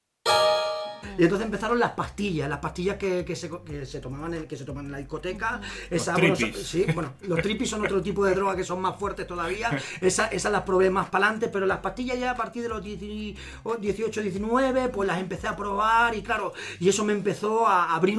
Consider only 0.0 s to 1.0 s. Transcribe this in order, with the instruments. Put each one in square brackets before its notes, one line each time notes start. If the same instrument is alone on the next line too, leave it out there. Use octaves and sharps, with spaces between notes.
[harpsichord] A#4 D5 D#5 G#5 A#5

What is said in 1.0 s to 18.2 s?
Y entonces empezaron las pastillas, las pastillas que, que se, que se tomaban en, que se toman en la discoteca. Esa, bueno, sí, bueno, los tripis son otro tipo de droga que son más fuertes todavía. Esa- Esas las probé más para adelante, pero las pastillas ya a partir de los 18, 19, pues las empecé a probar y claro, y eso me empezó a abrir